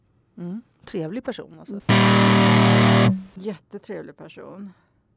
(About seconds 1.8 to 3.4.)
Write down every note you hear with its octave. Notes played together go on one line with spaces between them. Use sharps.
A#2 G3